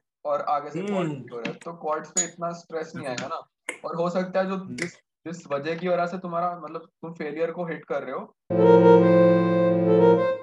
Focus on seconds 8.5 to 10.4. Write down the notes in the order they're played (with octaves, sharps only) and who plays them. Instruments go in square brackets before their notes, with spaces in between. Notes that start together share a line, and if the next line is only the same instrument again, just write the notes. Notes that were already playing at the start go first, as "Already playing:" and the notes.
Already playing: [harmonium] A2 F3
A4
A#4
A#4
C5
A4
A#4
C5